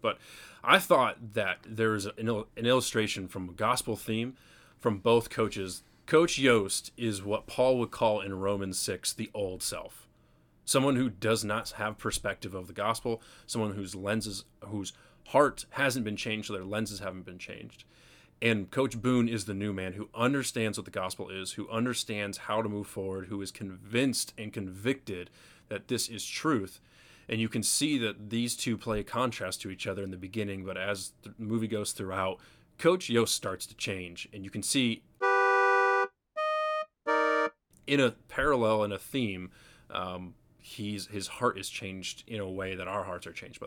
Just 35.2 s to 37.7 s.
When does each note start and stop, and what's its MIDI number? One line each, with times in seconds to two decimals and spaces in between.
35.22 36.03 67
35.22 36.03 71
36.37 36.82 75
37.07 37.46 63
37.07 37.46 70
37.07 37.46 74